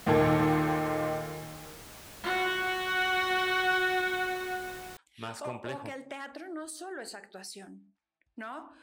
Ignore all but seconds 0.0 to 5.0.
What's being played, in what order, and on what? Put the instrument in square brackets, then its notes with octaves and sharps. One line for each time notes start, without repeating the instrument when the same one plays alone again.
[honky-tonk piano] D#2 A#2 D#3 D#4 A4 G#6
[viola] F#4 F#5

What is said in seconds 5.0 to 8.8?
más complejo. Porque el teatro no solo es actuación. ¿No?